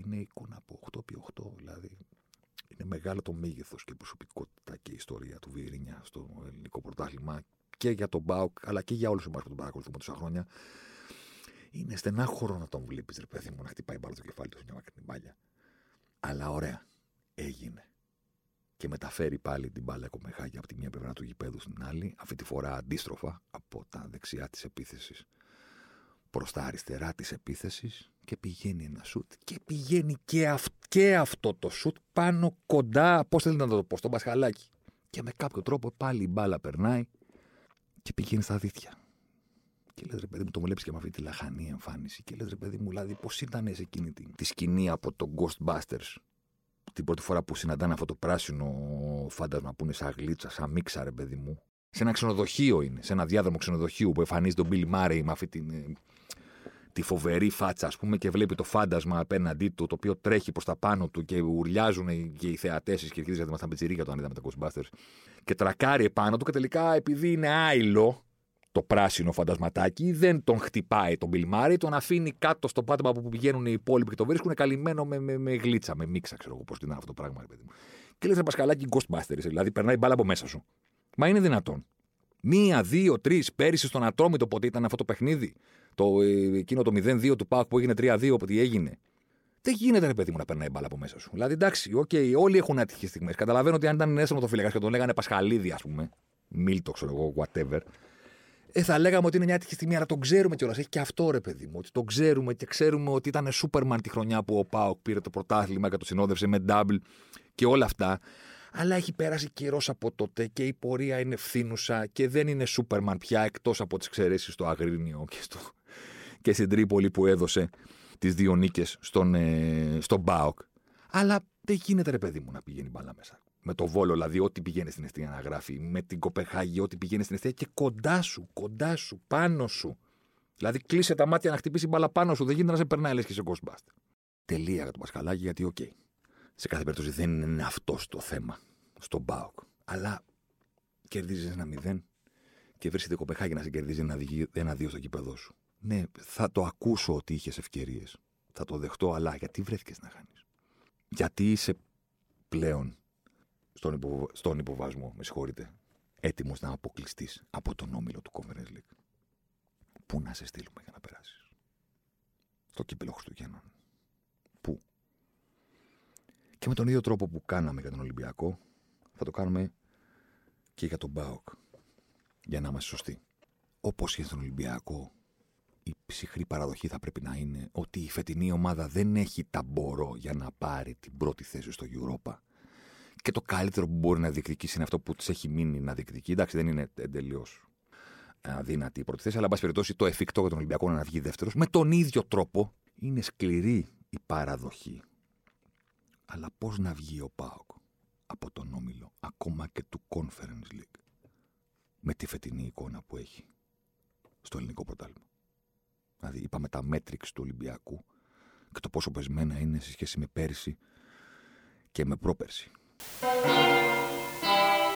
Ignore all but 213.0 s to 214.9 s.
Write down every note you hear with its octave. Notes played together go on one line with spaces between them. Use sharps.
B3
C#3 A#3 F4
G3 E4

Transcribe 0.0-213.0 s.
Είναι εικόνα από 8x8. Δηλαδή είναι μεγάλο το μέγεθος και η προσωπικότητα και η ιστορία του Βιερίνια στο ελληνικό πρωτάθλημα και για τον Μπάουκ αλλά και για όλους εμάς που τον παρακολουθούμε τόσα χρόνια είναι στενάχωρο να τον βλέπεις, ρε παιδί μου, να χτυπάει μπάλα το κεφάλι του σε μια μακρινή μπάλια. Αλλά ωραία. Έγινε. Και μεταφέρει πάλι την μπάλα κομμεχάγια από τη μία πλευρά του γηπέδου στην άλλη, αυτή τη φορά αντίστροφα από τα δεξιά της επίθεσης προς τα αριστερά της επίθεσης και πηγαίνει ένα σουτ. Και πηγαίνει και, αυ- και αυτό το σουτ πάνω κοντά, πώς θέλετε να το πω, στο μπασχαλάκι. Και με κάποιο τρόπο πάλι η μπάλα περνάει και πηγαίνει στα δίχτυα. Και λες, ρε παιδί μου, το βλέπει και με αυτή τη λαχανή εμφάνιση. Και λες, ρε παιδί μου, δηλαδή, πώς ήταν σε εκείνη τη, τη σκηνή από το Ghostbusters. Την πρώτη φορά που συναντάνε αυτό το πράσινο φάντασμα που είναι σαν γλίτσα, σαν μίξα, ρε παιδί μου. Σε ένα ξενοδοχείο είναι, σε ένα διάδρομο ξενοδοχείου που εμφανίζει τον Bill Murray με αυτή την, ε, τη φοβερή φάτσα, ας πούμε, και βλέπει το φάντασμα απέναντί του, το οποίο τρέχει προς τα πάνω του και ουρλιάζουν και οι θεατές τη κερκίδα γιατί ήμασταν πετσιρίκια όταν είδαμε τα Ghostbusters. Και τρακάρει επάνω του και τελικά επειδή είναι άειλο, το πράσινο φαντασματάκι, δεν τον χτυπάει τον Μπιλμάρι, τον αφήνει κάτω στο πάτωμα που πηγαίνουν οι υπόλοιποι και το βρίσκουν καλυμμένο με, με, με γλίτσα, με μίξα, ξέρω εγώ πώς είναι αυτό το πράγμα, ρε παιδί μου. Και λες, Πασκαλάκι, Ghostbusters, δηλαδή περνάει μπάλα από μέσα σου. Μα είναι δυνατόν. Μία, δύο, τρεις, πέρυσι στον Ατρόμητο ποτέ ήταν αυτό το παιχνίδι; Το, ε, εκείνο το 0-2 του Πάκ που έγινε 3-2, όποτε έγινε; Δεν γίνεται, ρε παιδί μου, να περνάει μπάλα από μέσα σου. Δηλαδή, εντάξει, okay, όλοι έχουν άτυχε στιγμές. Καταλαβαίνω ότι αν ήταν ένα το και τον λέγανε Πασχαλίδη, ας πούμε, Μίλτο, ξέρω εγώ, whatever, ε, θα λέγαμε ότι είναι μια άτυχη στιγμή, αλλά τον ξέρουμε κιόλας. Έχει και αυτό ρε παιδί μου. Ότι τον ξέρουμε και ξέρουμε ότι ήταν Σούπερμαν τη χρονιά που ο Πάοκ πήρε το πρωτάθλημα και το συνόδευσε με double και όλα αυτά. Αλλά έχει πέρασει καιρός από τότε και η πορεία είναι ευθύνουσα και δεν είναι Σούπερμαν πια εκτός από τις εξαιρέσεις στο Αγρίνιο και, στο, και στην Τρίπολη που έδωσε τις δύο νίκες στον, ε, στον Πάοκ. Αλλά δεν γίνεται ρε παιδί μου να πηγαίνει μπάλα μέσα με το βόλο, δηλαδή ό,τι πηγαίνει στην αιστεία να γράφει, με την Κοπεχάγη, ό,τι πηγαίνει στην αιστεία και κοντά σου, κοντά σου, πάνω σου. Δηλαδή κλείσε τα μάτια να χτυπήσει μπάλα πάνω σου, δεν γίνεται να σε περνάει λες και σε Ghostbuster. Τελεία για τον Πασχαλάκη, γιατί OK. Okay. Σε κάθε περίπτωση δεν είναι αυτός το θέμα στον ΠΑΟΚ. Αλλά κερδίζεις ένα μηδέν και βρίσκεται η Κοπεγχάγη να σε κερδίζει ένα-δύο στο γήπεδο σου. Ναι, θα το ακούσω ότι είχες ευκαιρίες. Θα το δεχτώ, αλλά γιατί βρέθηκες να χάνεις; Γιατί είσαι πλέον στον, υπο, στον υποβάσμο, με συγχωρείτε, έτοιμος να αποκλειστείς από τον όμιλο του Conference League; Πού να σε στείλουμε για να περάσεις; Στο κύπελο Χριστουγέννων. Πού; Και με τον ίδιο τρόπο που κάναμε για τον Ολυμπιακό, θα το κάνουμε και για τον Μπάοκ. Για να είμαστε σωστοί. Όπως και στον Ολυμπιακό, η ψυχρή παραδοχή θα πρέπει να είναι ότι η φετινή ομάδα δεν έχει ταμπορό για να πάρει την πρώτη θέση στο Europa και το καλύτερο που μπορεί να διεκδικήσει είναι αυτό που της έχει μείνει να διεκδικεί. Εντάξει, δεν είναι εντελώς αδύνατη η πρώτη θέση, αλλά εν πάση περιπτώσει το εφικτό για τον Ολυμπιακό να βγει δεύτερος. Με τον ίδιο τρόπο είναι σκληρή η παραδοχή. Αλλά πώς να βγει ο Πάοκ από τον όμιλο, ακόμα και του Conference League, με τη φετινή εικόνα που έχει στο ελληνικό πρωτάθλημα; Δηλαδή, είπαμε τα metrics του Ολυμπιακού και το πόσο πεσμένα είναι σε σχέση με πέρσι και με πρόπερσι.